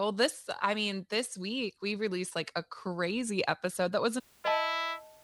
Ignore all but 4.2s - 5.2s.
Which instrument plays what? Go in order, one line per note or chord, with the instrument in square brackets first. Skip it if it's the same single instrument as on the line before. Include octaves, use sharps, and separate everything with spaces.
[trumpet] E4 [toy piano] D#5 A5